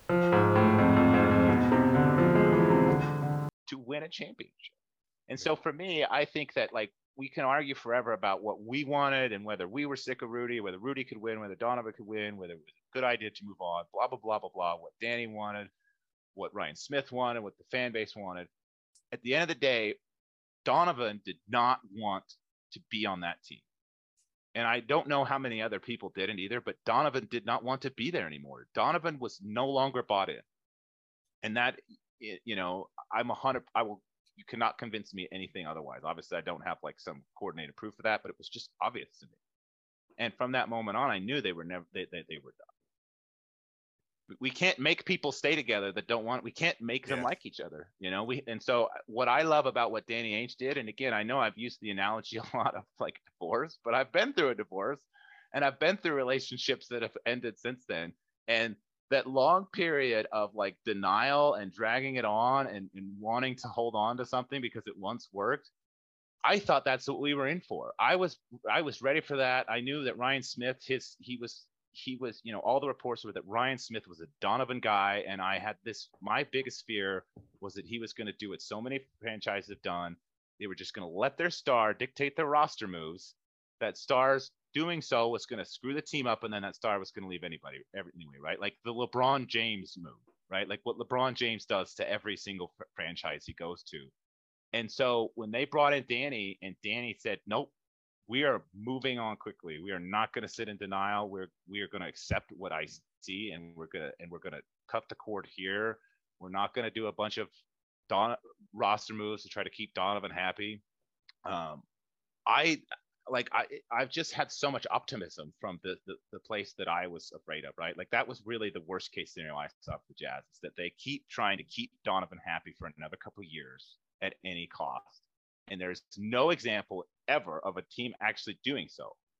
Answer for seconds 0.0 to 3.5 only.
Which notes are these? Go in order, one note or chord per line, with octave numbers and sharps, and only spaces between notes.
F3
G#2
A2
F2
F2
G#2
F2
B2
C3
D3
F3
G#3
E3
C3
D3
D3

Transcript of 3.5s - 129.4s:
to win a championship. And so for me i think that like we can argue forever about what we wanted and whether we were sick of rudy whether rudy could win whether donovan could win whether it was a good idea to move on blah blah blah blah blah what danny wanted what ryan smith wanted what the fan base wanted. At the end of the day donovan did not want to be on that team. And I don't know how many other people didn't either, but Donovan did not want to be there anymore. Donovan was no longer bought in. And that, you know, I'm a hundred, I will, you cannot convince me anything otherwise. Obviously, I don't have like some coordinated proof of that, but it was just obvious to me. And from that moment on, I knew they were never, they, they, they were done we can't make people stay together that don't want we can't make them yeah. like each other you know we and so uh, what i love about what danny ainge did and again i know i've used the analogy a lot of like divorce but i've been through a divorce and i've been through relationships that have ended since then and that long period of like denial and dragging it on and, and wanting to hold on to something because it once worked I thought that's what we were in for. I was I was ready for that. I knew that Ryan Smith, his he was he was, you know, all the reports were that Ryan Smith was a Donovan guy. And I had this, my biggest fear was that he was going to do what so many franchises have done. They were just going to let their star dictate their roster moves. That stars doing so was going to screw the team up. And then that star was going to leave anybody, every, anyway, right? Like the LeBron James move, right? Like what LeBron James does to every single fr- franchise he goes to. And so when they brought in Danny and Danny said, nope, we are moving on quickly. We are not going to sit in denial. We're we are going to accept what I see, and we're gonna and we're gonna cut the cord here. We're not going to do a bunch of Don roster moves to try to keep Donovan happy. Um, I like I I've just had so much optimism from the, the the place that I was afraid of, right? Like that was really the worst case scenario I saw for the Jazz is that they keep trying to keep Donovan happy for another couple years at any cost. And there's no example ever of a team actually doing so,